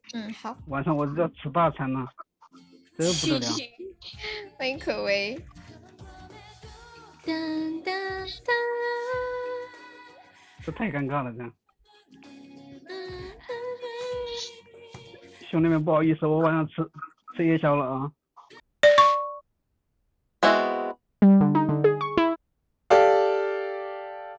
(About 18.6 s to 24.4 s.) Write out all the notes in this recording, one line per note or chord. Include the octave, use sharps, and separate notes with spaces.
D5
C#6
G#3 B3 C4 E4 F#4
G3
D3
D#4
D3
G#4
C#6
E4
G4 A4 D5 F5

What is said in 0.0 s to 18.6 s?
嗯，好。晚上我就要吃大餐了，这不得了。欢迎可为。这太尴尬了，这。兄弟们，不好意思，我晚上吃吃夜宵了啊，